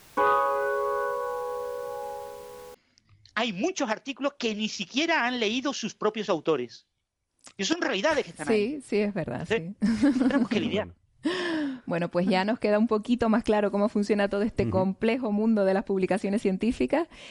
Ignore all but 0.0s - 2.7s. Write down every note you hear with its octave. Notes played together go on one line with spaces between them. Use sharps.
G#4 B4 C#5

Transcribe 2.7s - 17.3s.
hay muchos artículos que ni siquiera han leído sus propios autores. Y son realidades que están ahí. Sí, sí, es verdad. Sí. Tenemos que lidiar. Bueno, pues ya nos queda un poquito más claro cómo funciona todo este complejo mundo de las publicaciones científicas.